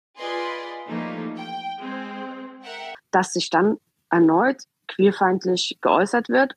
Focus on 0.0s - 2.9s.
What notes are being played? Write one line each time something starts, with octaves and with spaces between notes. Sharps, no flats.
F4 G#4 B4 D5 D#5 C6
E3 F3 G3 A3 A#3 D#4
G5
G#3 C4
A#4 E5 F#5 G5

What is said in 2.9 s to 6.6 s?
dass sich dann erneut queerfeindlich geäußert wird.